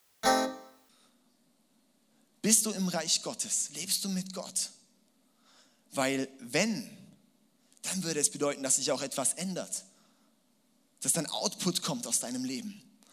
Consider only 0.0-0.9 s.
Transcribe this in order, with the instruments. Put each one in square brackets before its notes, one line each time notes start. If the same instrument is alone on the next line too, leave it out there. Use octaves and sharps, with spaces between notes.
[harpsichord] A3 C4 D#4 G4